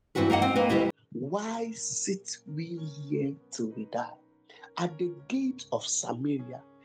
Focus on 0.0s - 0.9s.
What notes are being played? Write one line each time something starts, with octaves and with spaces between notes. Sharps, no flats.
G2 E3 C4 D4 F#4 B4
A#3 D#4 D#5 F#5
C4
A#3 B4 D#5
D2 F3 G3 E4 D#5